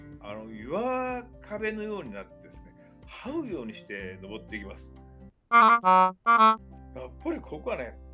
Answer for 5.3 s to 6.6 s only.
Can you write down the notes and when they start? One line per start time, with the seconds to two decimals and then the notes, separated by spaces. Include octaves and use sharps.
5.53 A#3
5.62 A3
5.69 A#3
5.85 F#3
6.27 A#3
6.39 A3